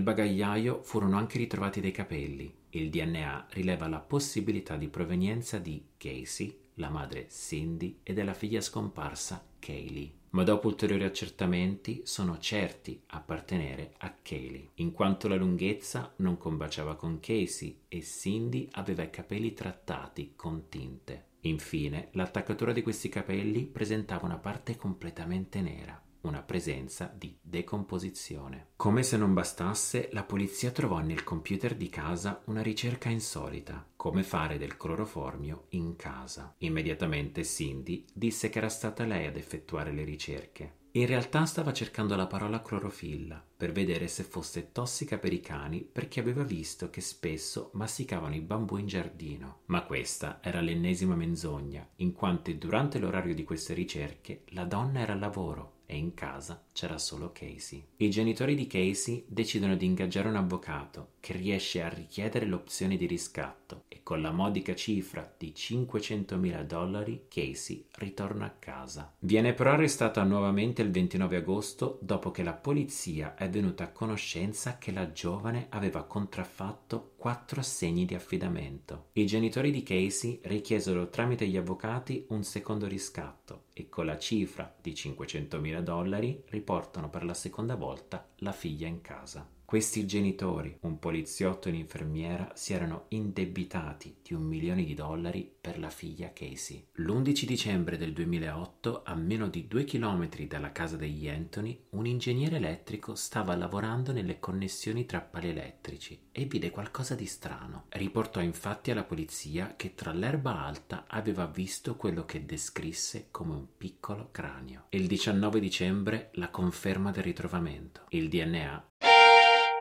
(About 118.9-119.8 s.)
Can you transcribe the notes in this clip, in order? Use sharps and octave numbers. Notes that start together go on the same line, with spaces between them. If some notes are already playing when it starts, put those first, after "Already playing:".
A#4 F5 G5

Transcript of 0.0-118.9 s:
bagagliaio furono anche ritrovati dei capelli. Il DNA rileva la possibilità di provenienza di Casey, la madre Cindy e della figlia scomparsa Kaylee ma dopo ulteriori accertamenti sono certi appartenere a Kaylee, in quanto la lunghezza non combaciava con Casey e Cindy aveva i capelli trattati con tinte. Infine, l'attaccatura di questi capelli presentava una parte completamente nera una presenza di decomposizione. Come se non bastasse, la polizia trovò nel computer di casa una ricerca insolita, come fare del cloroformio in casa. Immediatamente Cindy disse che era stata lei ad effettuare le ricerche. In realtà stava cercando la parola clorofilla per vedere se fosse tossica per i cani perché aveva visto che spesso masticavano i bambù in giardino. Ma questa era l'ennesima menzogna, in quanto durante l'orario di queste ricerche la donna era al lavoro e in casa c'era solo Casey. I genitori di Casey decidono di ingaggiare un avvocato che riesce a richiedere l'opzione di riscatto e con la modica cifra di 500.000 dollari Casey ritorna a casa. Viene però arrestata nuovamente il 29 agosto dopo che la polizia è venuta a conoscenza che la giovane aveva contraffatto quattro assegni di affidamento. I genitori di Casey richiesero tramite gli avvocati un secondo riscatto e con la cifra di 500.000 dollari riportano per la seconda volta la figlia in casa. Questi genitori, un poliziotto e un'infermiera, si erano indebitati di un milione di dollari per la figlia Casey. L'11 dicembre del 2008, a meno di due chilometri dalla casa degli Anthony, un ingegnere elettrico stava lavorando nelle connessioni tra pali elettrici e vide qualcosa di strano. Riportò infatti alla polizia che tra l'erba alta aveva visto quello che descrisse come un piccolo cranio. Il 19 dicembre la conferma del ritrovamento. Il DNA